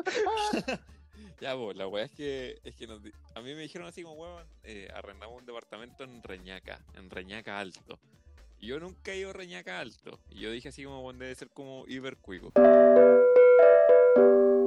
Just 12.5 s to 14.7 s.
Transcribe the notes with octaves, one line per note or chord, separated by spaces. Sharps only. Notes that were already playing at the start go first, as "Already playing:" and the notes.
B3 G4 D5
E5
D5
B4
B4
E5
D5
B4
B3 G4 D5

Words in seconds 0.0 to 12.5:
Ya, vos, la weá es que, es que nos di- a mí me dijeron así como, weón, eh, arrendamos un departamento en Reñaca, en Reñaca Alto. Y yo nunca he ido a Reñaca Alto. Y yo dije así como, weón, debe ser como hipercuico.